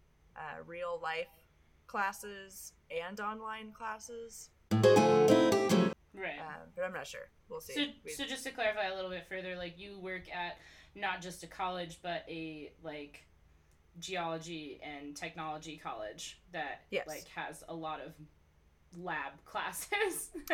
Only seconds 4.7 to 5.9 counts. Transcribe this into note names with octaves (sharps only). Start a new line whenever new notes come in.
A2
F#4 G#4 C5 D#5
D3 F3 A3 F4 F#5 G#5
C4 D#4 E4
G4
C#3 F3 F#3 A3 C#4